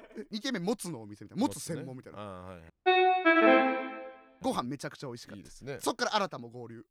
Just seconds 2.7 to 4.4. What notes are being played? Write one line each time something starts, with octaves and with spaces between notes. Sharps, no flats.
F#4
E4
E4
A3
C4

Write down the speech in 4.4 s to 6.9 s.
ご飯めちゃくちゃ美味しかった。ですね。そっから新たも合流。